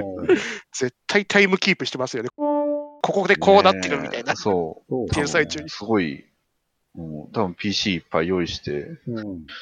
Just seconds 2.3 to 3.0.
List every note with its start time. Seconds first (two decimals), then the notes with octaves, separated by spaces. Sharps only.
2.39 D4